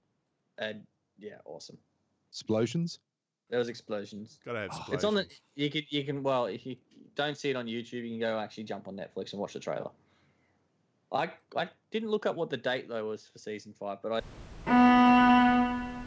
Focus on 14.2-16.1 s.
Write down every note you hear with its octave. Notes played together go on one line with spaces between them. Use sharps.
B3